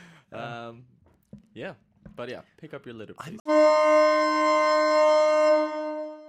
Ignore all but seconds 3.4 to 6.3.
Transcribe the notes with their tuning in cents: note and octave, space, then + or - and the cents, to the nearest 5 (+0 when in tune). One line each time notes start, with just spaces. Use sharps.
D#4 -25 C6 +0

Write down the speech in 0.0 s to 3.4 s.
um, yeah, but yeah, pick up your litter, I.